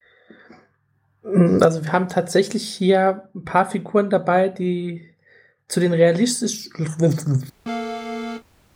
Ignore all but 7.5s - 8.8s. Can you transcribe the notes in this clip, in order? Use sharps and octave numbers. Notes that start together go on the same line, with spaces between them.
A#3 A4 F5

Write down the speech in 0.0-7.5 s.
Mm, also wir haben tatsächlich hier ein paar Figuren dabei, die zu den realistisch